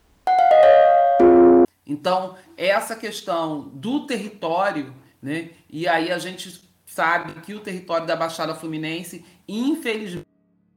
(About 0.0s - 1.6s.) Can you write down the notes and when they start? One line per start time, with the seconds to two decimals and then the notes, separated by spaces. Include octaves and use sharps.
0.27 F#5
0.39 F5
0.51 D#5
0.63 C#5 F5
1.20 C4 F4 G#4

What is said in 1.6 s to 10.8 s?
Então, essa questão do território, né, e aí a gente sabe que o território da Baixada Fluminense, infelizmente,